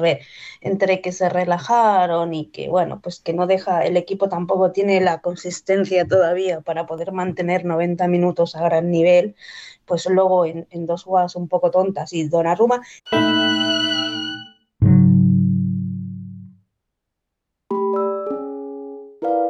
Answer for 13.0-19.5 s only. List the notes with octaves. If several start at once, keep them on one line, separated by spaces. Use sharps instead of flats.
A#2 A3 D#4 E5 G5 B5 F#6
G#2 C#3 F#3
A3 G4 B5
D5 E6
C#4 G#4
E4 A#4 B4 D5 F5